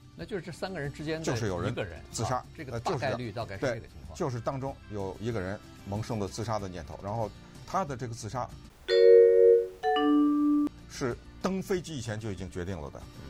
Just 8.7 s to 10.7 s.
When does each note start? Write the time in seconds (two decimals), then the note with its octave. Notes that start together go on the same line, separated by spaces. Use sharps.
8.89 F#4 A#4 C#5
9.83 A4 F#5
9.96 D4